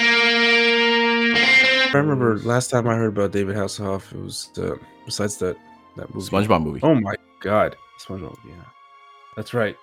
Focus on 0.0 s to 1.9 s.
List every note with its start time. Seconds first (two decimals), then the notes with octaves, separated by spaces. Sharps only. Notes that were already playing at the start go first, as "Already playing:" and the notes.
Already playing: A#3
1.35 A#3
1.43 C4
1.64 C4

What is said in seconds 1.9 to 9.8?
I remember last time I heard about David Hasselhoff. It was uh, besides that that movie. SpongeBob movie. Oh my god, SpongeBob. Yeah, that's right.